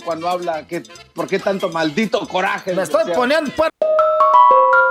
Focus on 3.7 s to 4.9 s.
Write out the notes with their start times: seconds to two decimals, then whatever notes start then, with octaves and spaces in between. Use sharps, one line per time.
3.82 D#5
3.99 E6
4.20 C#6
4.34 B5
4.51 C5
4.73 F6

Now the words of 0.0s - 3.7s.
cuando habla? ¿Qué, ¿Por qué tanto maldito coraje? Me estoy poniendo pues